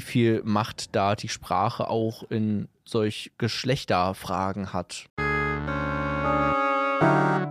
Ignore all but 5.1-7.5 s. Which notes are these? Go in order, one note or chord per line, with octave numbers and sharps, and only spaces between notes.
D2 G#4
C#4 C5
D4 G#4
D3 F#3 D#4 E4 G4 A4 F5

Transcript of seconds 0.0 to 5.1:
viel Macht da die Sprache auch in solch Geschlechterfragen hat.